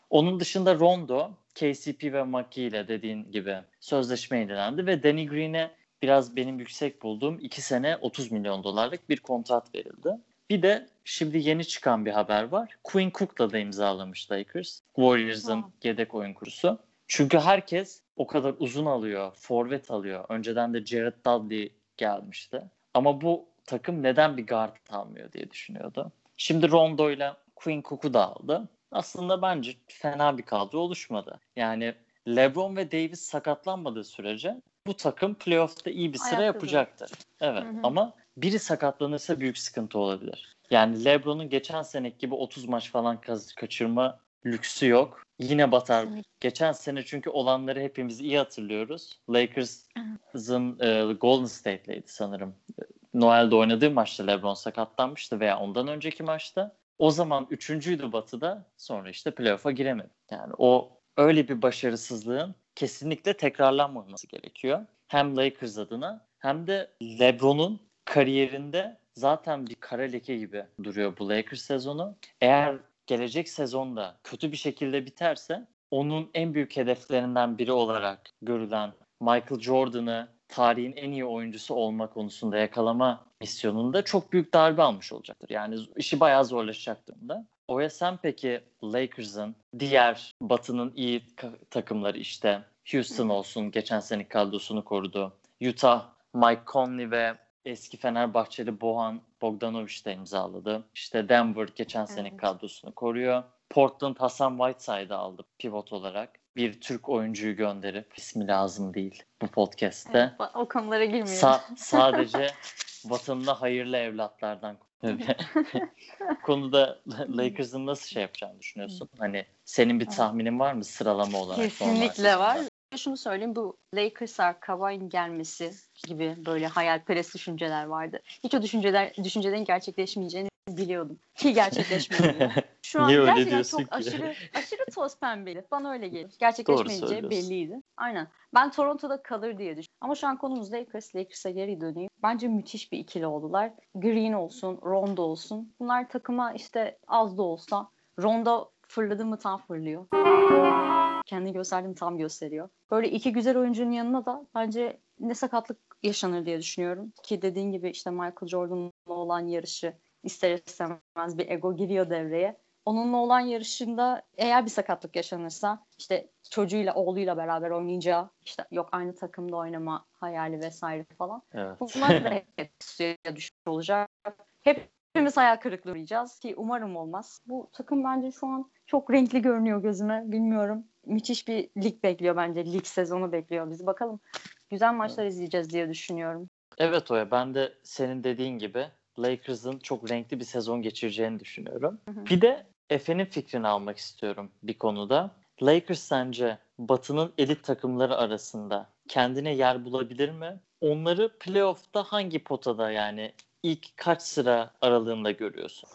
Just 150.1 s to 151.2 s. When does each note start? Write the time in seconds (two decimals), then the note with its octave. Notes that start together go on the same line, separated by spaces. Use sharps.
150.13 D#4 G4
150.24 F4 G4
150.29 F#4
150.37 G4
150.45 C#4 F#4
150.62 F4
150.71 E4
150.80 D#4
150.89 E4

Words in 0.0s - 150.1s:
Onun dışında Rondo, KCP ve McGee ile dediğin gibi sözleşme yenilendi ve Danny Green'e biraz benim yüksek bulduğum 2 sene 30 milyon dolarlık bir kontrat verildi. Bir de şimdi yeni çıkan bir haber var. Quinn Cook'la da imzalamış Lakers. Warriors'ın yedek oyun kurusu. Çünkü herkes o kadar uzun alıyor, forvet alıyor. Önceden de Jared Dudley gelmişti. Ama bu takım neden bir guard almıyor diye düşünüyordu. Şimdi Rondo ile Quinn Cook'u da aldı. Aslında bence fena bir kadro oluşmadı. Yani LeBron ve Davis sakatlanmadığı sürece bu takım playoff'ta iyi bir sıra Ayakta yapacaktır. Evet Hı hı. ama biri sakatlanırsa büyük sıkıntı olabilir. Yani LeBron'un geçen seneki gibi 30 maç falan kaçırma lüksü yok. Yine batar. Kesinlikle. Geçen sene çünkü olanları hepimiz iyi hatırlıyoruz. Lakers'ın e, Golden State'leydi sanırım. Noel'de oynadığı maçta LeBron sakatlanmıştı veya ondan önceki maçta. O zaman üçüncüydü Batı'da. Sonra işte playoff'a giremedi. Yani o öyle bir başarısızlığın kesinlikle tekrarlanmaması gerekiyor. Hem Lakers adına hem de LeBron'un kariyerinde zaten bir kara leke gibi duruyor bu Lakers sezonu. Eğer gelecek sezonda kötü bir şekilde biterse onun en büyük hedeflerinden biri olarak görülen Michael Jordan'ı tarihin en iyi oyuncusu olma konusunda yakalama misyonunda çok büyük darbe almış olacaktır. Yani işi bayağı zorlaşacak durumda. Oya sen peki Lakers'ın diğer Batı'nın iyi takımları işte Houston olsun geçen seneki kadrosunu korudu. Utah, Mike Conley ve eski Fenerbahçeli Bohan Bogdanovic de imzaladı. İşte Denver geçen seneki Evet. kadrosunu koruyor. Portland Hasan Whiteside'ı aldı pivot olarak. Bir Türk oyuncuyu gönderip ismi lazım değil bu podcast'te. Evet, o konulara girmiyorum. Sa- sadece vatanına hayırlı evlatlardan konuda Lakers'ın nasıl şey yapacağını düşünüyorsun? Hani senin bir tahminin var mı sıralama olarak? Kesinlikle var. Şunu söyleyeyim bu Lakers'a Kawhi'nin gelmesi gibi böyle hayalperest düşünceler vardı. Hiç o düşünceler düşüncelerin gerçekleşmeyeceğini biliyordum. Ki gerçekleşmedi. Şu an Niye gerçekten çok ki? aşırı aşırı toz pembeli. Bana öyle gelir. Gerçekleşmeyeceği belliydi. Aynen. Ben Toronto'da kalır diye düşünüyorum. Ama şu an konumuz Lakers. Lakers'a geri döneyim. Bence müthiş bir ikili oldular. Green olsun, Rondo olsun. Bunlar takıma işte az da olsa Rondo fırladı mı tam fırlıyor.